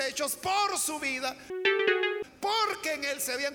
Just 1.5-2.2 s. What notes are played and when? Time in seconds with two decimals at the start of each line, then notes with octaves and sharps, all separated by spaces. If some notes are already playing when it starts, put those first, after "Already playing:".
Already playing: F#4
1.65 G4 A4
1.79 G4
1.87 F#4 G#4
2.03 G#4